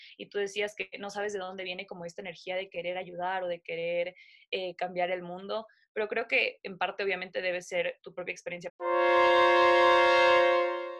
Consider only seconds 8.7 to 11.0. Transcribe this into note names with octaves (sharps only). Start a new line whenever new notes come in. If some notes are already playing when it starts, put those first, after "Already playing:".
F4 C5 C#5 A#5